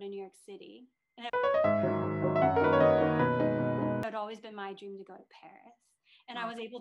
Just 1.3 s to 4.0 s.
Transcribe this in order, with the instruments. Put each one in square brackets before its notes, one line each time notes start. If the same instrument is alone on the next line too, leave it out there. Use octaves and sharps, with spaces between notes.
[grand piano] B4
C#5
D#5
[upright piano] G#2 [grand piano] E5
[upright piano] D#3 F#3
G#2
D#3 F#3
[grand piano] E5
[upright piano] F#2 [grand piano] F#5
[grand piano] A#4
[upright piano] D#3 A#3 D#4 F#4 [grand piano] B4
[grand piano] C#5
[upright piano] F#2 [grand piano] D#5
[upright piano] D#3 A#3 D#4 F#4
[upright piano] B2 [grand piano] B4
[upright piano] G#3 D#4
B2
G#3 D#4